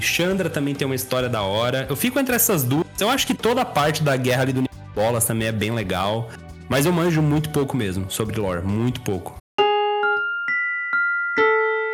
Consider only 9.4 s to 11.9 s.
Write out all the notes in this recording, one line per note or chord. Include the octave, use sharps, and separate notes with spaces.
G#4 F7
F6
B6
F6
A4 B6